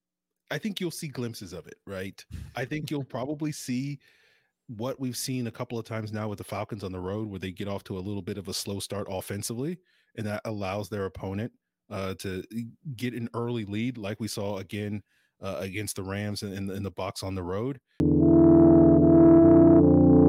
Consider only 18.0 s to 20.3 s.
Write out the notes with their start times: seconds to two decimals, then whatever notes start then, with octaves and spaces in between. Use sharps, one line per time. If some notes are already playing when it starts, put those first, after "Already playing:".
Already playing: E2 D3
18.20 E4
18.99 E4
19.40 F2 D3
19.80 C4